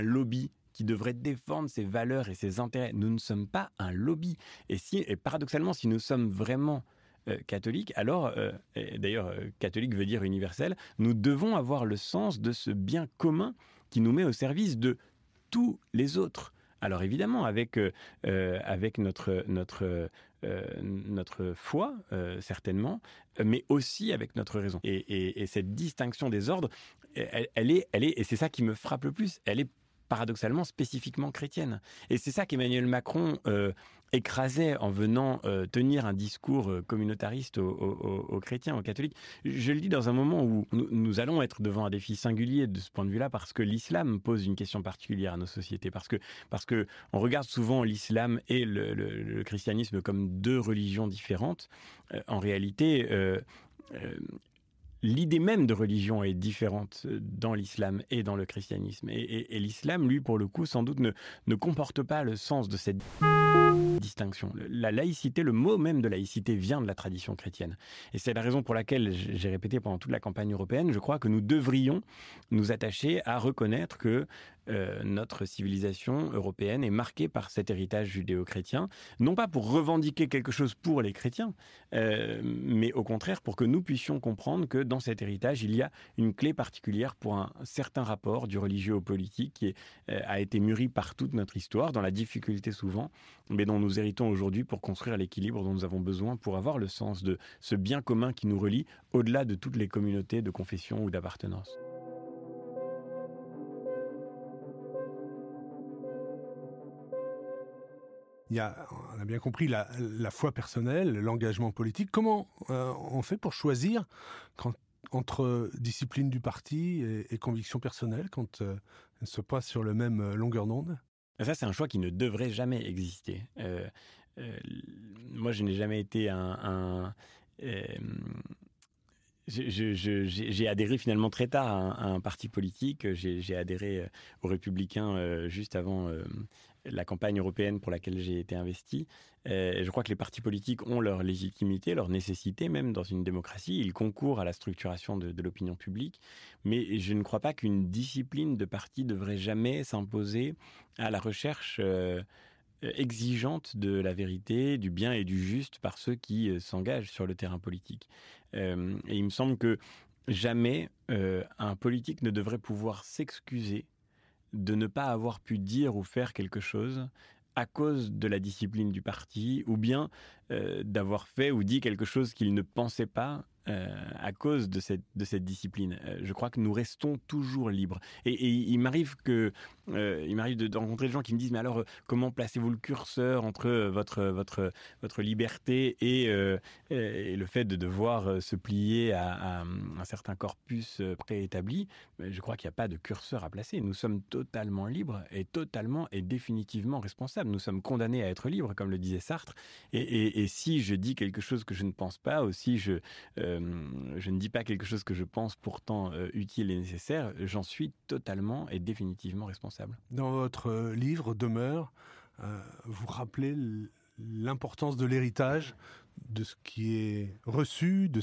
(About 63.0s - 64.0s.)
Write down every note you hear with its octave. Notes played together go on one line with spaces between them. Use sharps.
D#3 G#4
F4